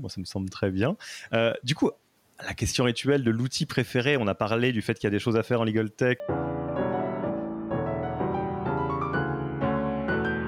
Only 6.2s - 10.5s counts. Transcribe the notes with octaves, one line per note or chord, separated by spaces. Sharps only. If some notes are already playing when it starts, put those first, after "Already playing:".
Already playing: D5
E2 C#3 E3 B3 D4
D5
E1 E2 B2 G3 D4 C#5
F#5
E5
A1 A2 E3 D5
E1 E2 D3 C#5
E5
F#5
F#1 E2 B2 G3 F#5
G5
E2 C#3 G3 A5
B5
C#6
D6
D2 C#3 E3 F#6
D2 D3 A3 C#4
E2 B2 A3 F#6
G6